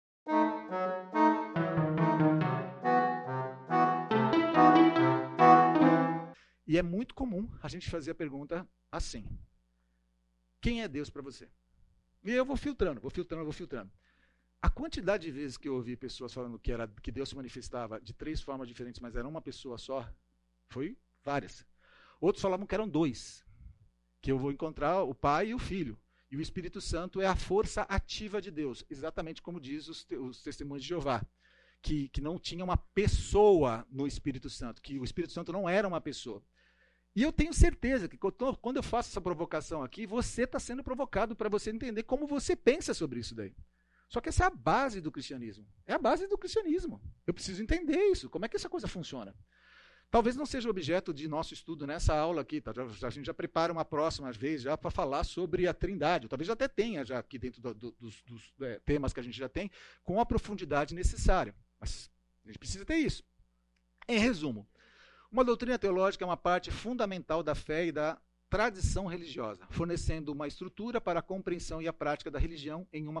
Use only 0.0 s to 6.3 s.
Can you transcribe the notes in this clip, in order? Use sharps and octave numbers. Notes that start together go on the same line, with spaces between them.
A3 D#4
F#3
A3 D#4
E3 F#3
D#3
E3 A3 D#4
D#3
C3 F#3
E3 B3 F#4
C3
E3 B3 F#4
C3 A3
E4
E3 B3 D#4 F#4
E4
C3 E4
E3 B3 E4 F#4
D#4
E3 C4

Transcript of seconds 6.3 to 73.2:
e é muito comum a gente fazer a pergunta assim: Quem é Deus para você? E eu vou filtrando, vou filtrando, vou filtrando. A quantidade de vezes que eu ouvi pessoas falando que, era, que Deus se manifestava de três formas diferentes, mas era uma pessoa só, foi várias. Outros falavam que eram dois, que eu vou encontrar o Pai e o Filho. E o Espírito Santo é a força ativa de Deus, exatamente como diz os, os testemunhos de Jeová. Que, que não tinha uma pessoa no Espírito Santo, que o Espírito Santo não era uma pessoa. E eu tenho certeza que quando eu faço essa provocação aqui, você está sendo provocado para você entender como você pensa sobre isso daí. Só que essa é a base do cristianismo. É a base do cristianismo. Eu preciso entender isso. Como é que essa coisa funciona? Talvez não seja objeto de nosso estudo nessa aula aqui. Tá? A gente já prepara uma próxima vez já para falar sobre a trindade. Talvez até tenha já aqui dentro do, do, dos, dos é, temas que a gente já tem, com a profundidade necessária. Mas a gente precisa ter isso. Em resumo, uma doutrina teológica é uma parte fundamental da fé e da tradição religiosa, fornecendo uma estrutura para a compreensão e a prática da religião em uma